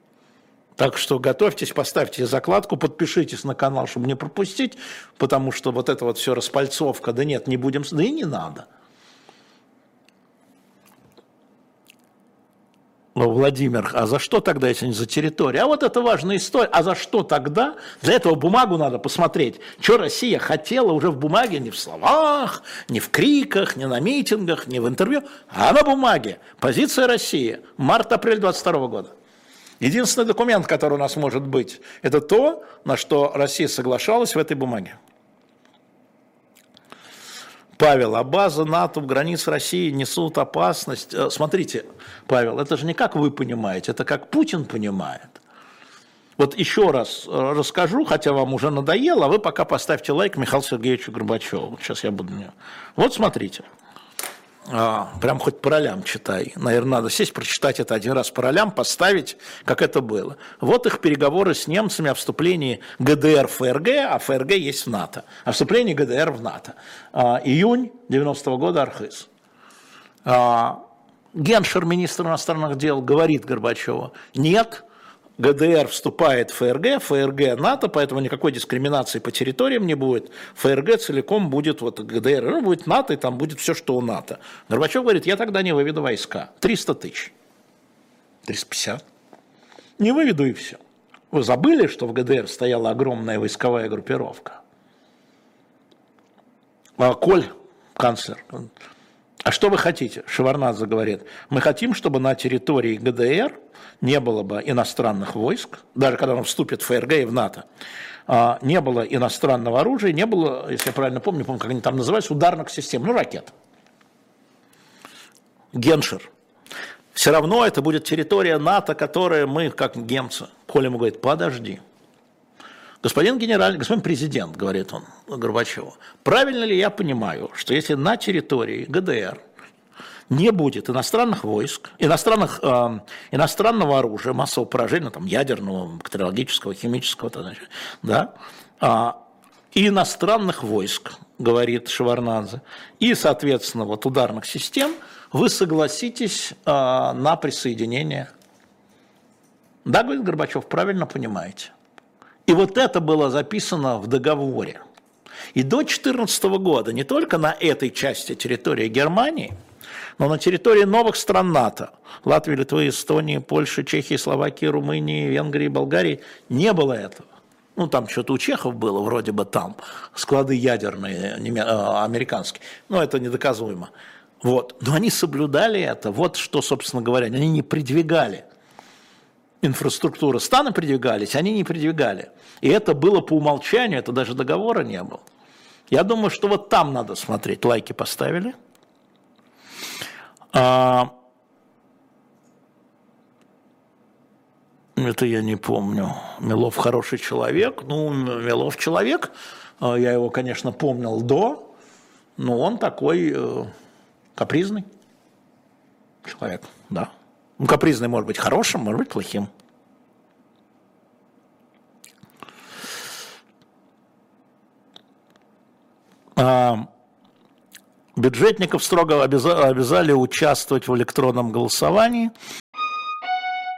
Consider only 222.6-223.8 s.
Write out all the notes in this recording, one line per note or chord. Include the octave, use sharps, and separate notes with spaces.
D#6
F#5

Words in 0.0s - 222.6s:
Так что готовьтесь, поставьте закладку, подпишитесь на канал, чтобы не пропустить, потому что вот это вот все распальцовка, да нет, не будем, да и не надо– Владимир, а за что тогда, если не за территорию? А вот это важная история. А за что тогда? Для этого бумагу надо посмотреть, что Россия хотела уже в бумаге, не в словах, не в криках, не на митингах, не в интервью, а на бумаге. Позиция России. Март-апрель 22 года. Единственный документ, который у нас может быть, это то, на что Россия соглашалась в этой бумаге. Павел, а база НАТО в границ России несут опасность. Э, смотрите, Павел, это же не как вы понимаете, это как Путин понимает. Вот еще раз э, расскажу, хотя вам уже надоело, а вы пока поставьте лайк Михаилу Сергеевичу Горбачеву. Сейчас я буду... Вот смотрите. А, прям хоть по ролям читай. Наверное, надо сесть, прочитать это один раз по ролям, поставить, как это было. Вот их переговоры с немцами о вступлении ГДР в ФРГ, а ФРГ есть в НАТО. О вступлении ГДР в НАТО. А, июнь 90 -го года Архыз. А, Геншер, министр иностранных дел, говорит Горбачеву, нет, ГДР вступает в ФРГ, ФРГ НАТО, поэтому никакой дискриминации по территориям не будет. ФРГ целиком будет вот ГДР, ну, будет НАТО, и там будет все, что у НАТО. Горбачев говорит, я тогда не выведу войска. 300 тысяч. 350. Не выведу и все. Вы забыли, что в ГДР стояла огромная войсковая группировка? А Коль, канцлер, а что вы хотите? Шеварнадзе говорит, мы хотим, чтобы на территории ГДР не было бы иностранных войск, даже когда он вступит в ФРГ и в НАТО, а, не было иностранного оружия, не было, если я правильно помню, помню, как они там называются, ударных систем, ну, ракет. Геншер. Все равно это будет территория НАТО, которая мы, как немцы. Коля ему говорит, подожди. Господин генеральный, господин президент, говорит он Горбачеву, правильно ли я понимаю, что если на территории ГДР не будет иностранных войск, иностранных, э, иностранного оружия, массового поражения, там, ядерного, бактериологического, химического, да, э, и иностранных войск, говорит Шеварнадзе, и, соответственно, вот ударных систем, вы согласитесь э, на присоединение. Да, говорит Горбачев, правильно понимаете. И вот это было записано в договоре. И до 2014 года не только на этой части территории Германии, но на территории новых стран НАТО, Латвии, Литвы, Эстонии, Польши, Чехии, Словакии, Румынии, Венгрии, Болгарии, не было этого. Ну, там что-то у чехов было, вроде бы там, склады ядерные, э, американские, но это недоказуемо. Вот. Но они соблюдали это, вот что, собственно говоря, они не придвигали инфраструктуру станы придвигались, они не придвигали. И это было по умолчанию, это даже договора не было. Я думаю, что вот там надо смотреть. Лайки поставили. А, это я не помню. Милов хороший человек. Ну, Милов человек. А, я его, конечно, помнил до, но он такой э, капризный человек, да. Ну, капризный может быть хорошим, может быть плохим. А, бюджетников строго обязали участвовать в электронном голосовании.